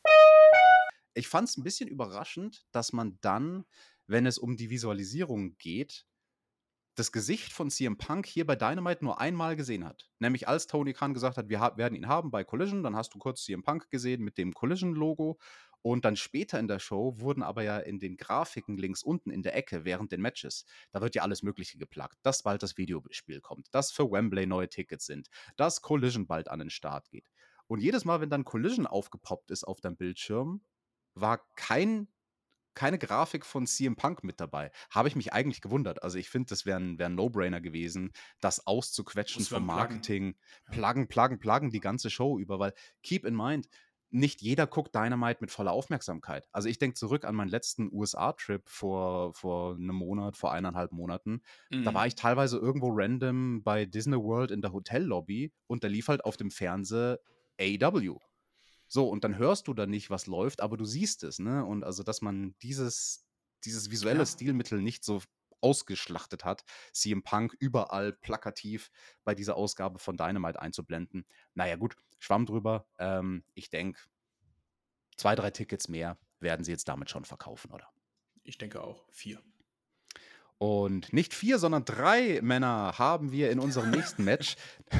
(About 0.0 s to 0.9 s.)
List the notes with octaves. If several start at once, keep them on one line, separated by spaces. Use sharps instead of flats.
D#5
F#5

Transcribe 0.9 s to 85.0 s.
Ich fand es ein bisschen überraschend, dass man dann, wenn es um die Visualisierung geht, das Gesicht von CM Punk hier bei Dynamite nur einmal gesehen hat. Nämlich als Tony Khan gesagt hat, wir werden ihn haben bei Collision, dann hast du kurz CM Punk gesehen mit dem Collision-Logo. Und dann später in der Show wurden aber ja in den Grafiken links unten in der Ecke während den Matches, da wird ja alles Mögliche geplagt, dass bald das Videospiel kommt, dass für Wembley neue Tickets sind, dass Collision bald an den Start geht. Und jedes Mal, wenn dann Collision aufgepoppt ist auf deinem Bildschirm, war kein keine Grafik von CM Punk mit dabei. Habe ich mich eigentlich gewundert. Also ich finde, das wäre ein, wär ein No-Brainer gewesen, das auszuquetschen vom Marketing. Pluggen, pluggen, pluggen die ganze Show über, weil keep in mind, nicht jeder guckt Dynamite mit voller Aufmerksamkeit. Also ich denke zurück an meinen letzten USA-Trip vor, vor einem Monat, vor eineinhalb Monaten. Mhm. Da war ich teilweise irgendwo random bei Disney World in der Hotellobby und da lief halt auf dem Fernseher AW. So, und dann hörst du da nicht, was läuft, aber du siehst es, ne? Und also, dass man dieses, dieses visuelle ja. Stilmittel nicht so ausgeschlachtet hat, CM Punk überall plakativ bei dieser Ausgabe von Dynamite einzublenden. Naja, gut, schwamm drüber. Ähm, ich denke, zwei, drei Tickets mehr werden sie jetzt damit schon verkaufen, oder? Ich denke auch. Vier. Und nicht vier, sondern drei Männer haben wir in unserem nächsten Match.